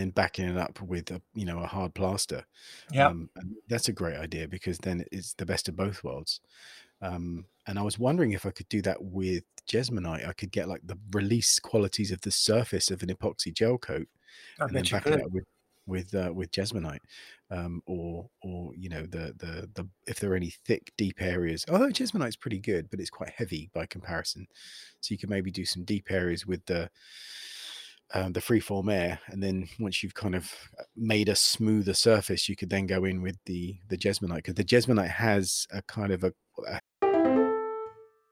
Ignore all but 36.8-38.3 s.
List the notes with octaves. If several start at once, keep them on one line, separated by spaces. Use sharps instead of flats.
G4
E4
C4
A4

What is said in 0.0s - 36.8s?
then backing it up with a you know a hard plaster. yeah, Um, that's a great idea because then it's the best of both worlds. Um, and I was wondering if I could do that with Jesmonite. I could get like the release qualities of the surface of an epoxy gel coat I and then back it up with with uh, with Jesmonite, um, or or you know the the the if there are any thick deep areas. Although Jesmonite's pretty good, but it's quite heavy by comparison. So you could maybe do some deep areas with the um, the freeform air, and then once you've kind of uh, made a smoother surface, you could then go in with the the Jesmonite because the Jesmonite has a kind of a I